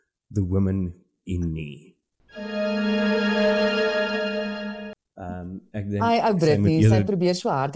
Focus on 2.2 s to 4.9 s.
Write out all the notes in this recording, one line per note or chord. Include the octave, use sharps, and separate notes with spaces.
G#3 A#3 A4 D#5 F6 G#6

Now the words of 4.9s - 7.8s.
Ehm um, ek dink Ai, ou sy Britney, sy eerder- probeer so hard.